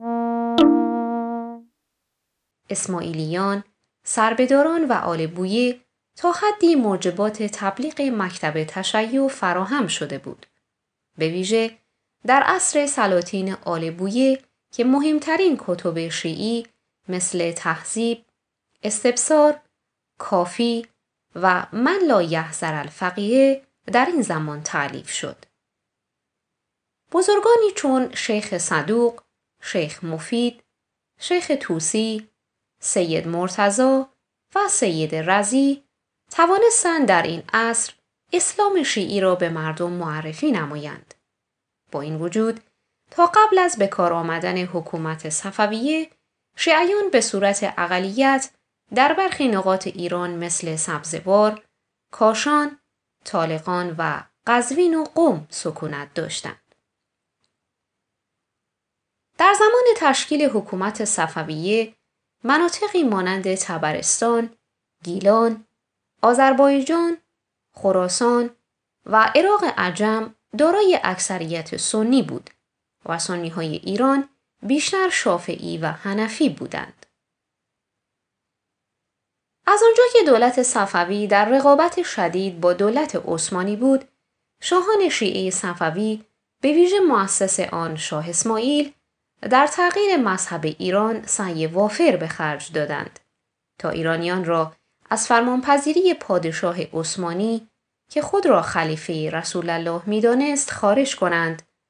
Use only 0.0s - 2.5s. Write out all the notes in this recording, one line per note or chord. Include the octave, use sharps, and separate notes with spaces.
A#3
D4 E4